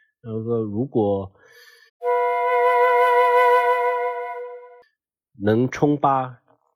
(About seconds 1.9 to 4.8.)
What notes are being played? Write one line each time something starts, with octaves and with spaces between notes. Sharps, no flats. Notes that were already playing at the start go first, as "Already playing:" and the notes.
B4 F5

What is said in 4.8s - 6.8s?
能冲八，